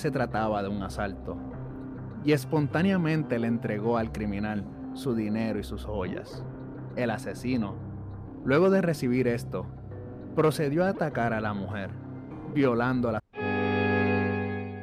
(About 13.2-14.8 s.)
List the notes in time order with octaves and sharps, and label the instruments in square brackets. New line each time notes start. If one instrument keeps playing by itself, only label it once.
[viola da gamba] G2 B3 G#4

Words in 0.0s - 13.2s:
se trataba de un asalto y espontáneamente le entregó al criminal su dinero y sus joyas. El asesino, luego de recibir esto, procedió a atacar a la mujer, violándola